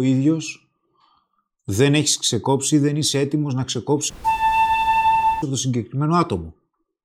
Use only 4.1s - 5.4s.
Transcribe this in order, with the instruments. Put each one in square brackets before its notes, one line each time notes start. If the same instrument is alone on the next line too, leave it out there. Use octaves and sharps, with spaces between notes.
[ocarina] A5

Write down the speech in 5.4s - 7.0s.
από το συγκεκριμένο άτομο.